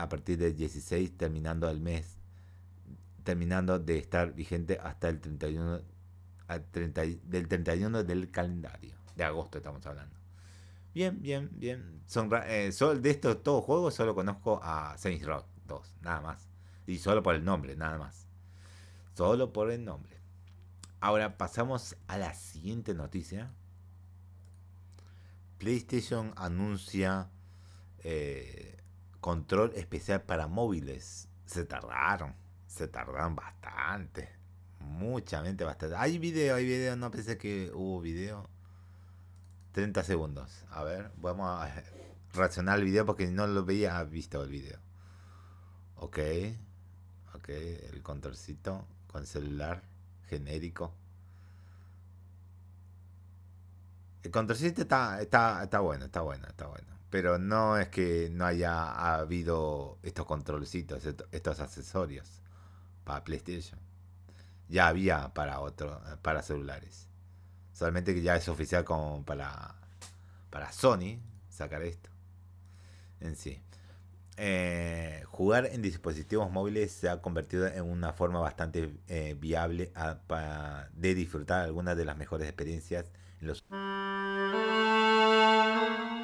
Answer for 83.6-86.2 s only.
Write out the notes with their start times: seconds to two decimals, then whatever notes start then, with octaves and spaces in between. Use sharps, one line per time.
83.72 G3
84.53 A3
85.75 A#3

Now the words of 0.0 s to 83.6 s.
a partir del 16 terminando el mes terminando de estar vigente hasta el 31 del 31 del calendario de agosto estamos hablando. Bien, bien, bien. Son, eh, de estos todos juegos solo conozco a Saints Rock 2, nada más. Y solo por el nombre, nada más. Solo por el nombre. Ahora pasamos a la siguiente noticia. PlayStation anuncia eh, control especial para móviles. Se tardaron, se tardaron bastante. Muchamente bastante. Hay video, hay video, no pensé que hubo video. 30 segundos. A ver, vamos a reaccionar al video porque no lo veía visto el video. Ok. Ok, el controlcito con celular genérico. El controlcito está, está, está bueno, está bueno, está bueno. Pero no es que no haya habido estos controlcitos, estos accesorios para PlayStation. Ya había para otro, para celulares. Solamente que ya es oficial como para, para Sony sacar esto en sí. Eh, jugar en dispositivos móviles se ha convertido en una forma bastante eh, viable de disfrutar algunas de las mejores experiencias en los